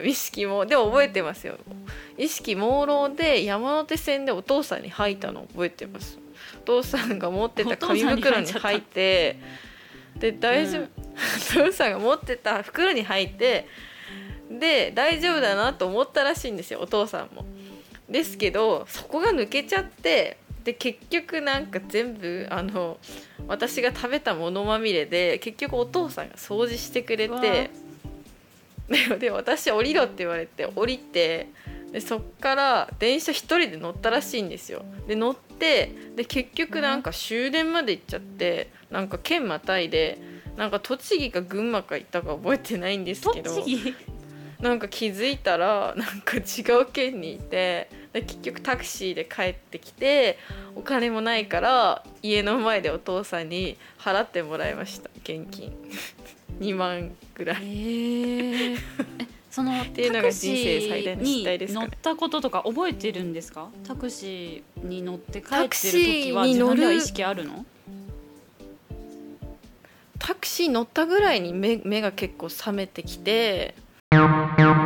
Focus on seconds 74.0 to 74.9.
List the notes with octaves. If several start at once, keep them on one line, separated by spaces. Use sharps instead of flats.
D#3
D#3